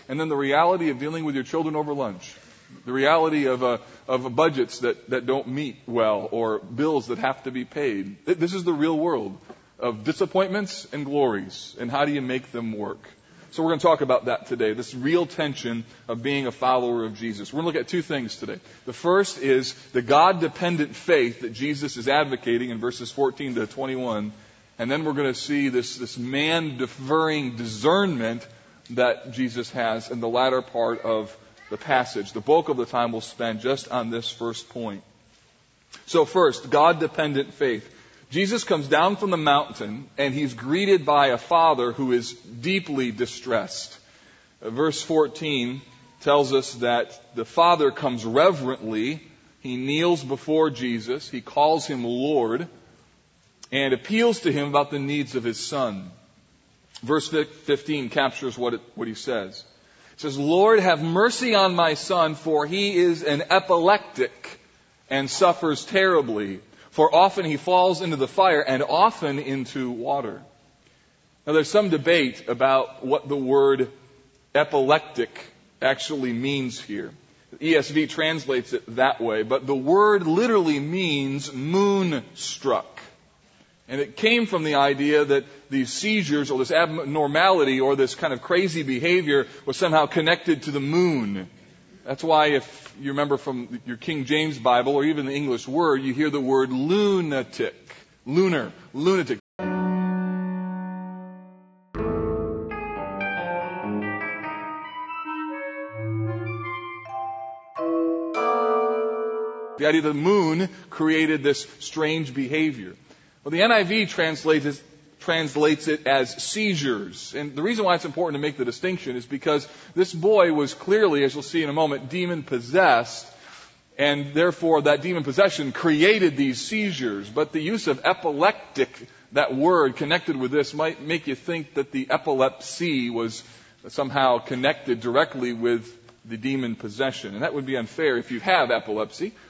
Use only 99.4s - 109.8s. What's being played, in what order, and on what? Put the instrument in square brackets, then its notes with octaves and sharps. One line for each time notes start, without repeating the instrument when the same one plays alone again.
[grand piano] F#3 D4
[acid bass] G#1 [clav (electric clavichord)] E2 A3
[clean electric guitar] G#4
G2
G5
F3
F#3
G#2
G4
E4
D#4
[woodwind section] B5
E6
D#4
C#5
A2
F4
D6
C6
[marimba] E5 G5
E4 B4 D#5 E5 C6 C#6
[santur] A#3 B3 E5 [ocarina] A4 [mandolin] D5 D6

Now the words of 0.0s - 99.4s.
and then the reality of dealing with your children over lunch. The reality of, of budgets that, that don't meet well, or bills that have to be paid. This is the real world of disappointments and glories, and how do you make them work? So we're going to talk about that today, this real tension of being a follower of Jesus. We're going to look at two things today. The first is the God-dependent faith that Jesus is advocating in verses 14 to 21. And then we're going to see this, this man-deferring discernment that Jesus has in the latter part of the passage. The bulk of the time we'll spend just on this first point. So first, God-dependent faith. Jesus comes down from the mountain and he's greeted by a father who is deeply distressed. Uh, verse 14 tells us that the father comes reverently. He kneels before Jesus. He calls him Lord and appeals to him about the needs of his son. Verse 15 captures what, it, what he says. It says, Lord, have mercy on my son, for he is an epileptic and suffers terribly for often he falls into the fire and often into water. Now there's some debate about what the word epileptic actually means here. ESV translates it that way, but the word literally means moonstruck. And it came from the idea that these seizures or this abnormality or this kind of crazy behavior was somehow connected to the moon. That's why if you remember from your King James Bible or even the English word, you hear the word lunatic. Lunar. Lunatic.